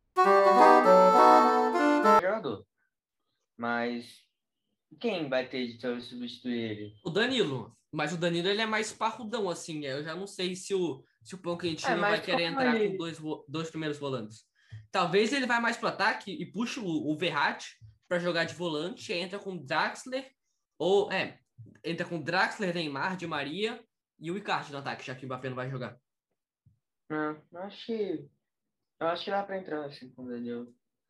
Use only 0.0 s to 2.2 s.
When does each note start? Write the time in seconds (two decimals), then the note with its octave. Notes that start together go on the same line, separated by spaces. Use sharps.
0.17 F#4
0.25 G3 G4
0.45 F#4
0.56 B3 D#4 G#4
0.65 G4
0.85 F#3 A4
1.14 B3 D#4 F#4
1.44 B3
1.74 F4
1.79 D4
2.04 G#3 A4